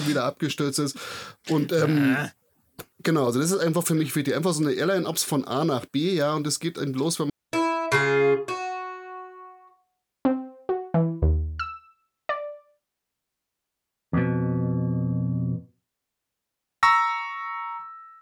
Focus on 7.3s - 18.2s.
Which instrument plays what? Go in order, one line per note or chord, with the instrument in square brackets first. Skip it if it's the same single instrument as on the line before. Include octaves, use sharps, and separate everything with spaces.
[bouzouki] E4
C#3 F4 G#4
F#4
[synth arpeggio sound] C4
F#4
E3
D#2
E6
D5
[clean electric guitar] F2 B2
[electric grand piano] A#5 C#6 E6 A#6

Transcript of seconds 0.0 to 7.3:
dann wieder abgestürzt ist. Und ähm, Genau, also das ist einfach für mich wichtig. Einfach so eine Airline-Ops von A nach B, ja, und es geht eben bloß, wenn